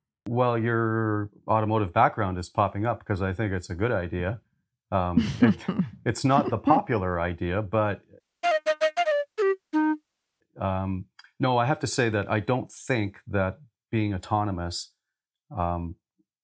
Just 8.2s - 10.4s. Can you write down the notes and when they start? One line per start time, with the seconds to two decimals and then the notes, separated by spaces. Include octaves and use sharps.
8.43 F5
8.51 D#5
8.66 D#5
8.81 D#5
8.97 F5
9.06 D#5
9.11 D5
9.38 A4
9.42 G4
9.73 D#4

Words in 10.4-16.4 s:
um, no, I have to say that I don't think that being autonomous um,